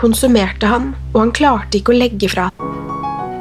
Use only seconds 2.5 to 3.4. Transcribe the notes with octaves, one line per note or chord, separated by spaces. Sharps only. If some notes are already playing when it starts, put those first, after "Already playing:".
C#2 C#3 E3 G#3 C#4 C#6
C#6
C#6
G#5
B2 F#3 F#5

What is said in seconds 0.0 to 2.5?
konsumerte han, og han klarte ikke å legge fra